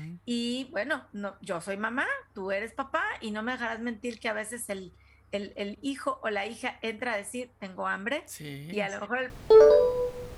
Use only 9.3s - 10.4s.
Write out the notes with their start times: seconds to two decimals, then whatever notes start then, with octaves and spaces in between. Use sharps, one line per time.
9.50 A4
9.60 D5
9.70 B4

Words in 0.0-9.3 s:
y bueno, no, yo soy mamá, tú eres papá, y no me dejarás mentir que a veces el, el, hijo o la hija entra a decir, tengo hambre, y a lo mejor el